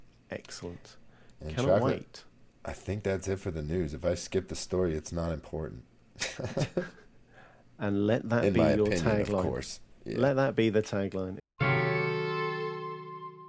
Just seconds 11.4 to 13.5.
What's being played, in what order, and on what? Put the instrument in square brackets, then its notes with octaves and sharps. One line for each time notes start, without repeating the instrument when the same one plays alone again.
[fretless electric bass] C3 D#3 F#3 [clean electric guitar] G4 C#5 F5 [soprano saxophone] A4 [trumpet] C6